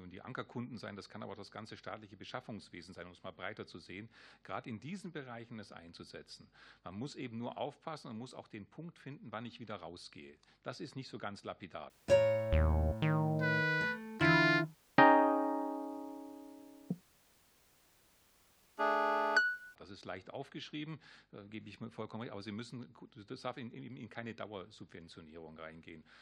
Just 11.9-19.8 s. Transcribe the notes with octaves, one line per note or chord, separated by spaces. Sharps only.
A2 C#5 A#5
D#2
D#3
B4
A3
D3 E3 E4 F4
C#4 D#4 G#4 D#5 G5 A#5
A3 D4 G#4
F#6